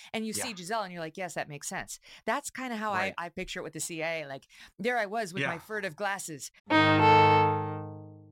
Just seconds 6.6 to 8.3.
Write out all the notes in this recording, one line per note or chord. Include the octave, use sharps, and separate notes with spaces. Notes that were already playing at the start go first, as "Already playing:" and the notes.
G#2 D#3 D#4
A4